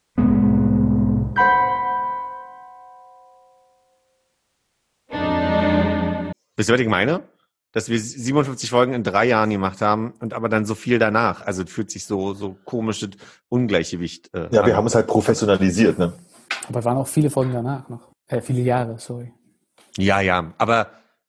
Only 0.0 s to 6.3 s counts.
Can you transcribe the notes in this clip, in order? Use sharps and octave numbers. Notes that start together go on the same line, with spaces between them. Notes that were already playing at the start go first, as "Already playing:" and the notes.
C2 A2 G#3 B3
C5 F#5 B5 G6
F2 F#3 G#3 C4 D4 D#4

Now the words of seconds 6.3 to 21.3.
wisst ihr, was ich meine? Dass wir 57 Folgen in drei Jahren gemacht haben und aber dann so viel danach. Also es fühlt sich so, so komisches Ungleichgewicht. Äh, Ja, an. wir haben es halt professionalisiert, ne? Aber es waren auch viele Folgen danach noch. Äh, viele Jahre, sorry. Ja, ja, aber